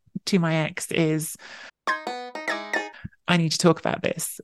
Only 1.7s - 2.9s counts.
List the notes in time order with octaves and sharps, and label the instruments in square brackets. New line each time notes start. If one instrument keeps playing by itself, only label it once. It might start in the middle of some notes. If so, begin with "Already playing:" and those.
[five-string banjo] D#4 [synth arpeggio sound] C6 G6 G#6
[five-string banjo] B3
D#4
[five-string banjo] G#3 D#4 E4 [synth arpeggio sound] D6 G#6 A#6
[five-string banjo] D#4 G#4 [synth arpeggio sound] A6